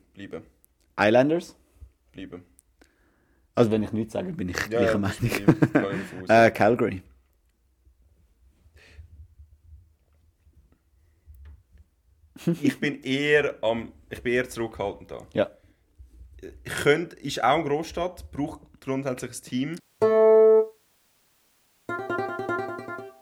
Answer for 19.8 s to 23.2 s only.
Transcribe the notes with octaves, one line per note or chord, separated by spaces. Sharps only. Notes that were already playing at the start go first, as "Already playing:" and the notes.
A3 A4
F4
G4
F4
G4
F4
G4
F4
G4
F4
G4
F4
G4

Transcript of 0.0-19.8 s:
bleiben. Islanders. Bleiben. Also wenn ich nichts sage, bin ich Ja, gleicher ja, Meinung. Äh, Calgary. Ich bin eher am, ich bin eher zurückhaltend da. Ja, Ich könnte, ist auch eine Großstadt, braucht grundsätzlich ein Team.